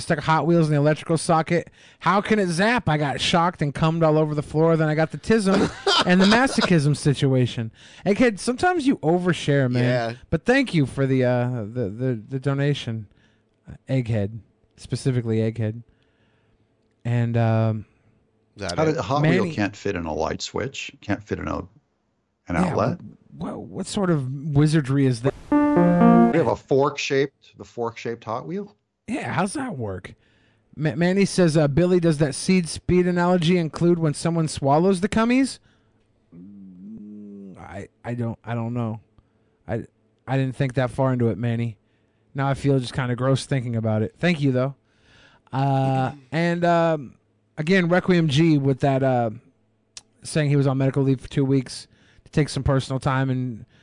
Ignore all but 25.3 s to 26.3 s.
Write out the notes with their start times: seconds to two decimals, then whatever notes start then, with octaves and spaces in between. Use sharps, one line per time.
25.52 D4
25.76 F3
26.01 A#3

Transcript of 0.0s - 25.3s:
I stuck Hot Wheels in the electrical socket. How can it zap? I got shocked and cummed all over the floor. Then I got the tism and the masochism situation. Egghead, sometimes you overshare, man. Yeah. But thank you for the uh, the, the the donation, uh, Egghead, specifically Egghead. And um, How did, Hot Manny- Wheel can't fit in a light switch? Can't fit in a an Yeah, outlet? What, what sort of wizardry is What, that?